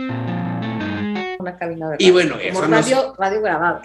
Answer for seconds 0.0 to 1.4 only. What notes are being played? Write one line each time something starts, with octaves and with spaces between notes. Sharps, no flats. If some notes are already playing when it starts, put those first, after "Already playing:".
Already playing: C4
A#2
F3
A#2
A3
G2 D#4
G#3
F#4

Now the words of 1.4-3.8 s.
una cabina de radio. Y bueno, como eso nos- radio, radio grabado.